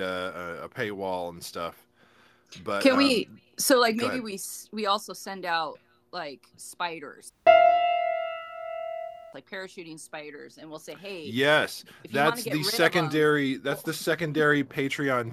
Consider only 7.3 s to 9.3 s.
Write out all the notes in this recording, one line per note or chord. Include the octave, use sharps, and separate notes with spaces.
E5 F5